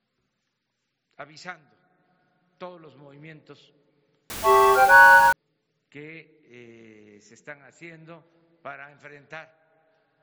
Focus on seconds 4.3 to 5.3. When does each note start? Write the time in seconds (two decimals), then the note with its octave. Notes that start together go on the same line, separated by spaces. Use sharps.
4.44 G4 E5 A5 C#6
4.76 C5 G5 F6
4.88 C#5 G#5 A#5 F#6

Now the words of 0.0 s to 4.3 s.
avisando todos los movimientos